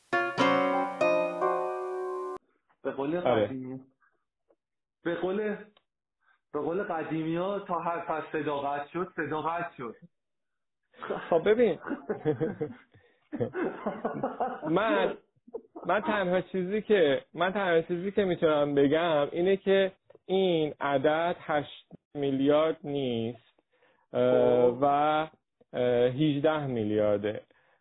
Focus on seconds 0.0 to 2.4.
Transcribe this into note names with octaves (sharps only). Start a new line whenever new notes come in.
F4 C#5
F#3 C#4 B4 C5 D5 F#5
G5
F3 D4 F4 D#5
F#4 C5 D5